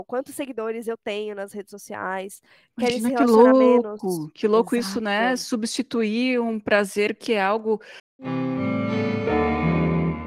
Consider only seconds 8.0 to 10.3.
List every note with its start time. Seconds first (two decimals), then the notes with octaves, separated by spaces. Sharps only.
8.21 C3 E3 C4
8.54 A2 G3
8.88 C#3 B3 A4
9.27 D#2 D3 D#4 A4 A#4 F#5
9.62 F2 E3 G3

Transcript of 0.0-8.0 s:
Quantos seguidores eu tenho nas redes sociais? Querem Imagina se relacionar que louco, menos. Que louco Exato. isso, né? Substituir um prazer que é algo